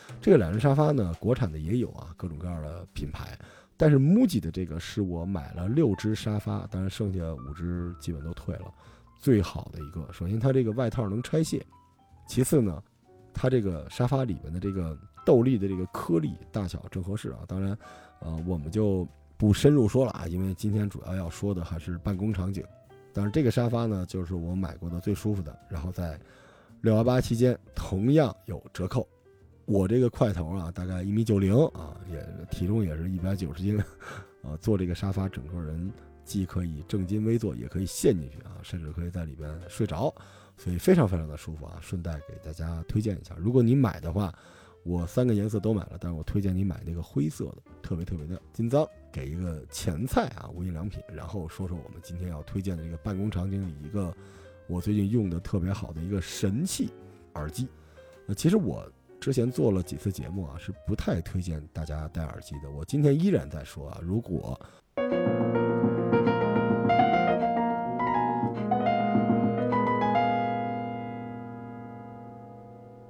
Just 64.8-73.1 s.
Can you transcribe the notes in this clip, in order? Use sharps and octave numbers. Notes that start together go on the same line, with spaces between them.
B3 C#5
F3 C#5
A#2
A#2
F3 A#4
F3
A#2
F3
A#2 A#4
A#2 A#4
G#3 A#4
A#2 A#4
A#2
A#2 F5
A#2 F#5
F3 F5
A#3 D#5
A#3 F5
A#3 A#5
A#3
B2
B2 B5
A#5
B2 G#5
A#3
A#2
G#3
B3 F#5
D#5
B3 F5
G#3
A#2
A#2
A#2
B3 D#5
G#3 B5
G#3 B5
G#3 G#5
G#3 F5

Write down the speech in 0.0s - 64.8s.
这个懒人沙发呢，国产的也有啊，各种各样的品牌。但是 MUJI 的这个是我买了六只沙发，当然剩下五只基本都退了，最好的一个。首先它这个外套能拆卸，其次呢，它这个沙发里面的这个。豆粒的这个颗粒大小正合适啊，当然，呃，我们就不深入说了啊，因为今天主要要说的还是办公场景。但是这个沙发呢，就是我买过的最舒服的，然后在六幺八期间同样有折扣。我这个块头啊，大概一米九零啊，也体重也是一百九十斤，啊， 坐这个沙发整个人既可以正襟危坐，也可以陷进去啊，甚至可以在里边睡着，所以非常非常的舒服啊。顺带给大家推荐一下，如果你买的话。我三个颜色都买了，但是我推荐你买那个灰色的，特别特别的金脏。给一个前菜啊，无印良品。然后说说我们今天要推荐的这个办公场景里一个我最近用的特别好的一个神器耳机。那其实我之前做了几次节目啊，是不太推荐大家戴耳机的。我今天依然在说啊，如果